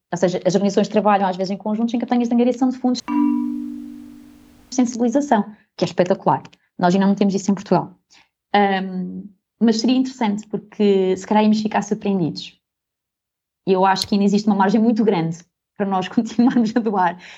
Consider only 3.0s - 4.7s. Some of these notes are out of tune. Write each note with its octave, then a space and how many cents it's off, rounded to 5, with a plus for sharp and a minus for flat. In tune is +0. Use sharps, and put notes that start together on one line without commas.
B3 -25 D4 +0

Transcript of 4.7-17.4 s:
de sensibilização, que é espetacular. Nós ainda não temos isso em Portugal. Um, mas seria interessante, porque se calhar íamos ficar surpreendidos. E eu acho que ainda existe uma margem muito grande para nós continuarmos a doar.